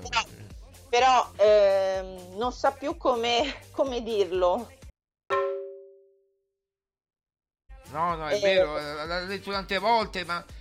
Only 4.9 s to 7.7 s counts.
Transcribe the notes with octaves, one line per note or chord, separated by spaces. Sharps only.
G4 C#5 C6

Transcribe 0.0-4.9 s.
Però, però ehm, non sa più come, come, dirlo.